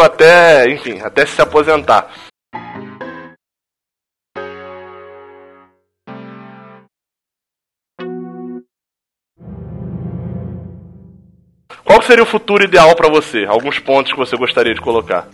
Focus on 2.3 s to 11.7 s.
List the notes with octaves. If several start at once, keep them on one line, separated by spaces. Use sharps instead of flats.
A#1 F2 F3 G#5 B6
G#2 C3 G#3
E2 E3 C4 C5 B5 G#6
F#2 F#4 G#4 C#5 D#6 G6
C3 G3 A3
F3 B3 F#4
C#2 F#2 B2 E3 F3 G3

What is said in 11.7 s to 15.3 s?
Qual seria o futuro ideal para você? Alguns pontos que você gostaria de colocar?